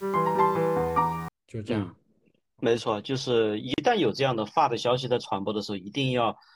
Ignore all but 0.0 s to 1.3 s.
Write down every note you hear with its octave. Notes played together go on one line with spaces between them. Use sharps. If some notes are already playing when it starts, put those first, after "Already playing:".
Already playing: G3
E3 C6
A#5
G3 A5 C6
E3
E2
E2 A#5 D6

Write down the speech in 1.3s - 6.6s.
就是这样，没错，就是一旦有这样的发的消息在传播的时候，一定要